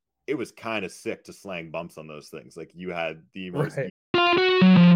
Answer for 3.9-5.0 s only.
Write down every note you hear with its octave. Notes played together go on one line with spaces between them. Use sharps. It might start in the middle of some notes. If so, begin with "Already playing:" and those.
F4 F5
F#4
F#3
F3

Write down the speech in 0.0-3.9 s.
it was kind of sick to slang bumps on those things. Like you had the most Right.